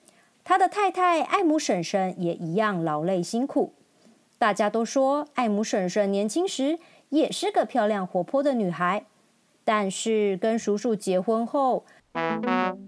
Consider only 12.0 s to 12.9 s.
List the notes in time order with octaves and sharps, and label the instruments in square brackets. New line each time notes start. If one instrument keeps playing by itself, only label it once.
[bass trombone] E3 [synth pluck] B3
[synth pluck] A3
[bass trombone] F#3 [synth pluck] B3
[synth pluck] G3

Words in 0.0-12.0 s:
他的太太艾姆婶婶也一样劳累辛苦。大家都说艾姆婶婶年轻时也是个漂亮活泼的女孩，但是跟叔叔结婚后，